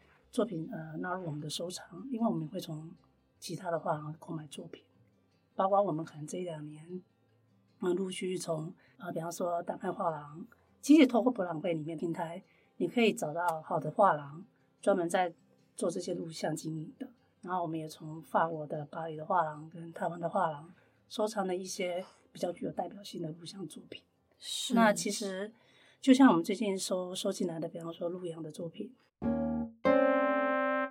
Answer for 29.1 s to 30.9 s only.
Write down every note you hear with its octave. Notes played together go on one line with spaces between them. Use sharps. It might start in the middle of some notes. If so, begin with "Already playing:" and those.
D#2 A#3 C#4
A3 C4 C#4 C5 D5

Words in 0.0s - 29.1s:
作品呃纳入我们的收藏，另外我们也会从其他的画廊购买作品，包括我们可能这一两年，嗯，陆续从呃，比方说丹麦画廊，其实透过博览会里面平台，你可以找到好的画廊，专门在做这些录像经营的。然后我们也从法国的巴黎的画廊跟台湾的画廊收藏了一些比较具有代表性的录像作品。是，那其实。就像我们最近收收进来的，比方说陆阳的作品，